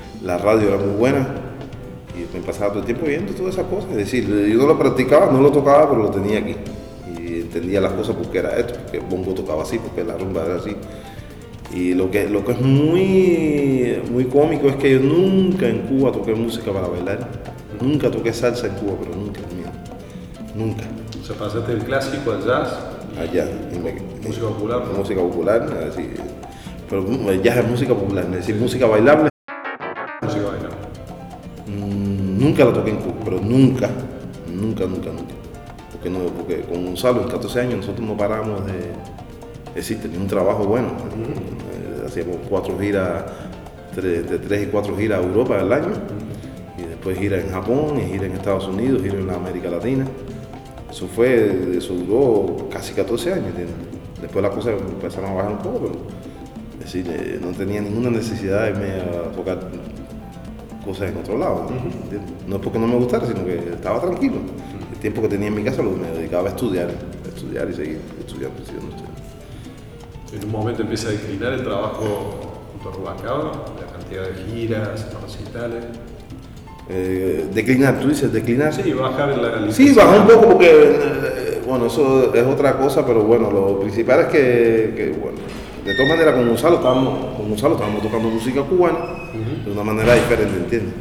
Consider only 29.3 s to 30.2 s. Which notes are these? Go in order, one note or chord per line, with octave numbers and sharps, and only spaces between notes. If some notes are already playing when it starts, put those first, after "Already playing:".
C#4 D4 E4
C4 C#4 D#4 F#4 A4 A#4
G#1 F#2 F3 E4 G4 D5
C3 F#3 A3 C#4 F4
D4 D#4